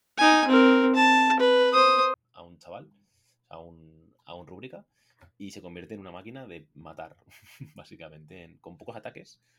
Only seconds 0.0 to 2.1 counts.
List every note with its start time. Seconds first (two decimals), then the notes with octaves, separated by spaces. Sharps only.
0.18 D#4 G#5
0.48 C4 A#4
0.95 A5
1.40 B4
1.73 C5 D#6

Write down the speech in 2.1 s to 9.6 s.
a un chaval, a un, a un rúbrica, y se convierte en una máquina de matar, básicamente, en- con pocos ataques,